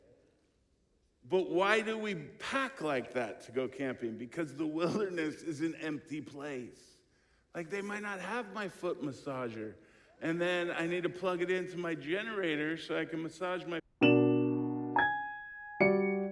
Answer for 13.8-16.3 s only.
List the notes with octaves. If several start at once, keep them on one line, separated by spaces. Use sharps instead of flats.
B2 D4 A#4 E7 F#7
G#5 G#6
G3 F#4 D5 C#7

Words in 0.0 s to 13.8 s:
But why do we pack like that to go camping? Because the wilderness is an empty place. Like they might not have my foot massager. And then I need to plug it into my generator so I can massage my